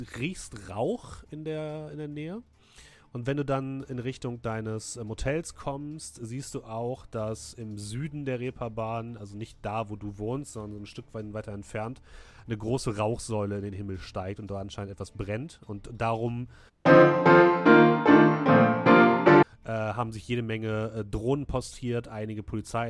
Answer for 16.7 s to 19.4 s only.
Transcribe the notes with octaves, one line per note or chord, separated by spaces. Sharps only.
D3 F3 C4 D#4
F3 C4 F4 A4
D#3 A#3 F4
D#3 A3 D4 F4 A4
A#2 F3 A3 C4
C3 F3 A#3 D4 F4
D3 G3 D4 F4 A4